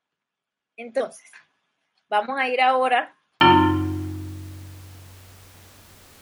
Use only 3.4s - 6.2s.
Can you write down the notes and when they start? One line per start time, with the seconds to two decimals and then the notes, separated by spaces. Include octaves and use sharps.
3.41 F#2 C#3 F#3 C4 D#4 F4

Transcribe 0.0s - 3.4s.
Entonces, vamos a ir ahora